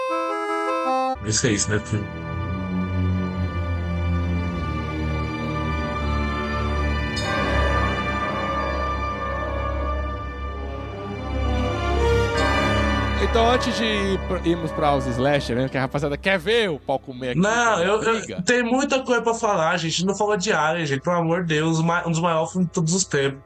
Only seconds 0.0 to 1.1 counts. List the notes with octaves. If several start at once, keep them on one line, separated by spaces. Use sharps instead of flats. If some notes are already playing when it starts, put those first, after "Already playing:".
Already playing: C5
E4
G#4
E4
C5
C4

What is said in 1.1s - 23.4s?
Isso é isso, né, filho? Então, antes de ir irmos pra os slasher, mesmo, que a rapaziada quer ver o pau comer aqui. Não, eu, eu- tem muita coisa pra falar, gente. Não falou de Alien, gente. Pelo amor de Deus, um dos maiores filmes de todos os tempos.